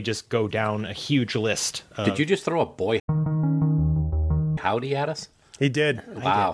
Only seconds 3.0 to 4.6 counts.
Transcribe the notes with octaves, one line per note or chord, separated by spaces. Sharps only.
D#3
D#3
C#4
D#3
D#2
D#2
D#2
D#3